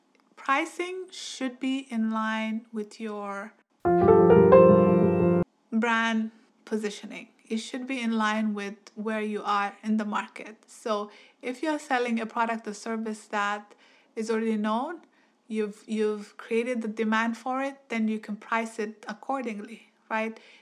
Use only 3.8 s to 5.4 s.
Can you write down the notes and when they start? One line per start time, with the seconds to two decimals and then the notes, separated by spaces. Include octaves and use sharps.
3.85 F3 F4
4.01 G2 G4
4.08 A4
4.19 F3
4.30 A#4
4.36 G2
4.52 F3 C5
4.69 G2
4.87 F3
5.03 G2
5.20 F3